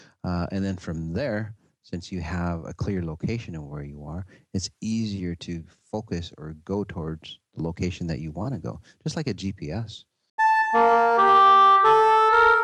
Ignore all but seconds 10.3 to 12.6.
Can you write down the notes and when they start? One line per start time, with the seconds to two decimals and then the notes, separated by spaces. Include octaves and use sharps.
10.39 A5
10.74 A#3
11.17 G4
11.84 A4
12.32 A#4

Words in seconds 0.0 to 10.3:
uh, and then from there since you have a clear location of where you are, it's easier to focus or go towards the location that you want to go. Just like a GPS,